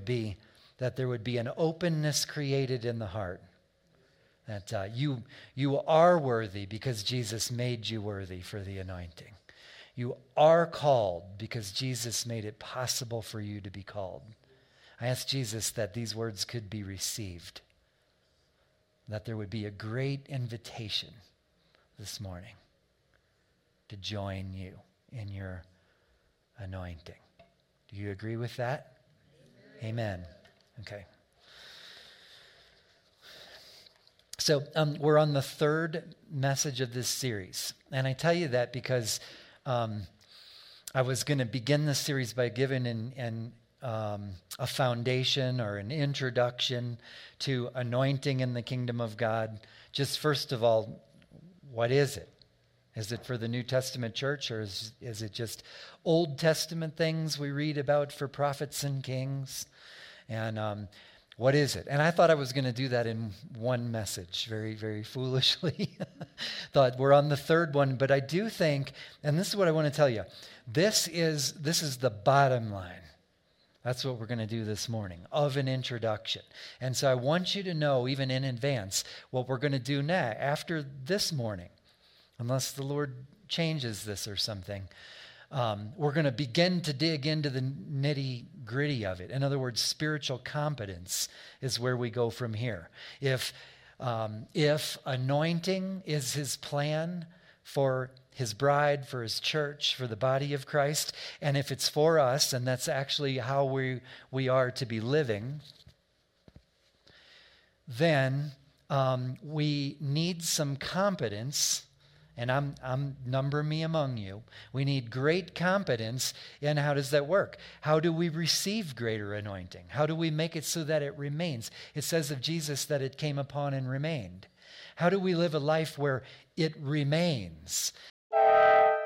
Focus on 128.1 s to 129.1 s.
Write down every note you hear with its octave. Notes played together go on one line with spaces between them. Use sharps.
A4 D#5 E5 G5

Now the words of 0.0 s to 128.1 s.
be that there would be an openness created in the heart. That uh, you, you are worthy because Jesus made you worthy for the anointing. You are called because Jesus made it possible for you to be called. I ask Jesus that these words could be received, that there would be a great invitation this morning to join you in your anointing. Do you agree with that? Amen. Amen. Okay. So um, we're on the third message of this series. And I tell you that because um, I was going to begin this series by giving an, an um, a foundation or an introduction to anointing in the kingdom of God. Just first of all, what is it? Is it for the New Testament church or is, is it just Old Testament things we read about for prophets and kings? And um, what is it? And I thought I was going to do that in one message, very, very foolishly. thought we're on the third one, but I do think, and this is what I want to tell you this is, this is the bottom line. That's what we're going to do this morning of an introduction. And so I want you to know, even in advance, what we're going to do now after this morning, unless the Lord changes this or something. Um, we're going to begin to dig into the nitty gritty of it. In other words, spiritual competence is where we go from here. If, um, if anointing is his plan for his bride, for his church, for the body of Christ, and if it's for us, and that's actually how we, we are to be living, then um, we need some competence and I'm, I'm number me among you. We need great competence in how does that work? How do we receive greater anointing? How do we make it so that it remains? It says of Jesus that it came upon and remained. How do we live a life where it remains?